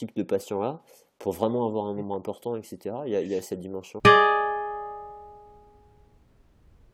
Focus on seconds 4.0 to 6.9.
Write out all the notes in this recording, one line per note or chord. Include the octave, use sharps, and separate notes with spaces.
G#4 D5 D#5